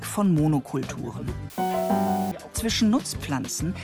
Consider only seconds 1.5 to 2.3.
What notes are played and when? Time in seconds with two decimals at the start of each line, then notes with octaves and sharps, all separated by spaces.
1.58 F#3 F#5
1.74 E5
1.90 G2 G5
2.07 F#5